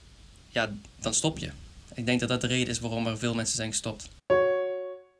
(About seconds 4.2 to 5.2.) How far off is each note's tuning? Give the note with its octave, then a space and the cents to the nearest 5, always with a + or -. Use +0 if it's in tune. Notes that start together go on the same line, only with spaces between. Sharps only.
F#4 -10 C#5 +0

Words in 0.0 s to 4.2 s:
ja, dan stop je. Ik denk dat dat de reden is waarom er veel mensen zijn gestopt.